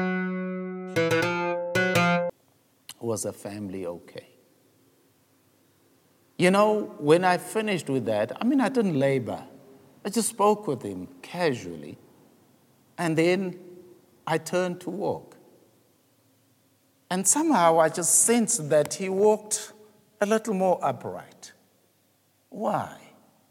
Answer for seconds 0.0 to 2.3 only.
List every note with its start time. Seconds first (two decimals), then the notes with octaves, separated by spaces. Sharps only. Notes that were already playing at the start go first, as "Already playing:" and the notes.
Already playing: F#3
0.96 E3
1.11 E3
1.22 F3
1.75 F#3
1.95 F3